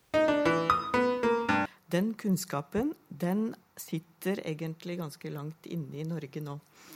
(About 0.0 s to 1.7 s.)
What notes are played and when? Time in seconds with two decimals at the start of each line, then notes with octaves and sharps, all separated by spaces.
0.14 D#4
0.28 D4
0.45 E3
0.70 D#6
0.94 B3
1.23 A#3
1.49 G2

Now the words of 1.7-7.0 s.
den kunnskapen, den sitter egentlig ganske langt inne i Norge nå.